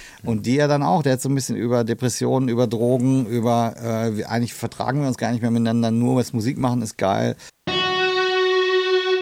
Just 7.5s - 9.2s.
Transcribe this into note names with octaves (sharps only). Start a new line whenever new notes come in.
F#4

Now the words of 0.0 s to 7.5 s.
Und die ja dann auch, der hat so ein bisschen über Depressionen, über Drogen, über, äh, wir- eigentlich vertragen wir uns gar nicht mehr miteinander, nur was Musik machen ist geil.